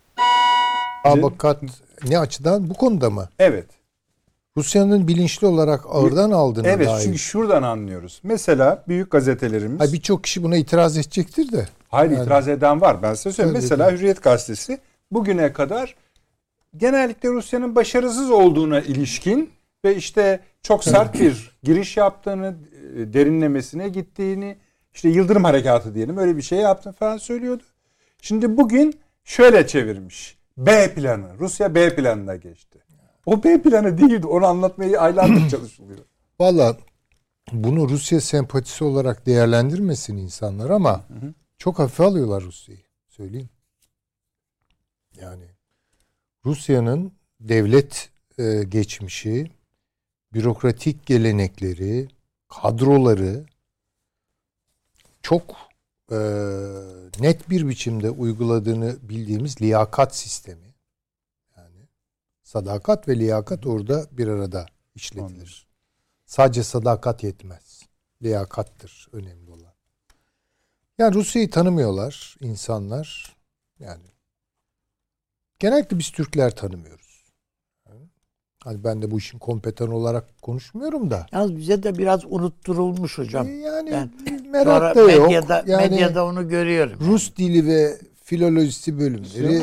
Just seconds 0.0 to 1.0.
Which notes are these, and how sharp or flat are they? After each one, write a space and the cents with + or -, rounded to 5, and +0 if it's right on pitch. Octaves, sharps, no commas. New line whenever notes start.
F#5 -5 B5 -30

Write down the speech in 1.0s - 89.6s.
mutabakat ne açıdan? Bu konuda mı? evet. Rusya'nın bilinçli olarak ağırdan aldığına Evet dair. çünkü şuradan anlıyoruz. Mesela büyük gazetelerimiz Birçok kişi buna itiraz edecektir de. Hayır Yani- itiraz eden var. Ben size söyleyeyim. Mesela tabii. Hürriyet Gazetesi bugüne kadar genellikle Rusya'nın başarısız olduğuna ilişkin ve işte çok sert bir giriş yaptığını, e, derinlemesine gittiğini, işte Yıldırım Harekatı diyelim öyle bir şey yaptığını falan söylüyordu. Şimdi bugün şöyle çevirmiş. B planı. Rusya B planına geçti. O B planı değildi. Onu anlatmayı aylardır çalışılıyor. Valla bunu Rusya sempatisi olarak değerlendirmesin insanlar ama çok hafife alıyorlar Rusya'yı. Söyleyeyim. Yani Rusya'nın devlet e, geçmişi, bürokratik gelenekleri, kadroları çok e, net bir biçimde uyguladığını bildiğimiz liyakat sistemi. Yani sadakat ve liyakat orada bir arada işletilir. Sadece sadakat yetmez. Liyakattır önemli olan. Yani Rusya'yı tanımıyorlar insanlar. Yani genellikle biz Türkler tanımıyoruz. Hani ben de bu işin kompetan olarak konuşmuyorum da. Yalnız bize de biraz unutturulmuş hocam. Yani Ben merak Sonra da yok. medyada, yani medyada onu görüyorum. Rus dili ve filolojisi bölümleri.